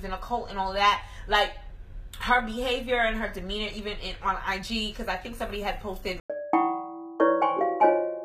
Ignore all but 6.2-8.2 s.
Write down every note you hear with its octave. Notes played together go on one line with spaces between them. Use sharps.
D5
E4 F#5 G5 B5 C#6 D#6
E4 B4 C#5 D5 C#6
C5 G5 G#5 C6 C#6
F#4 G4 F5
F4 C5 C#5 D#5 G#5 C6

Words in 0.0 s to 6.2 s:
in a cult and all that, like her behavior and her demeanor even in on IG because I think somebody had posted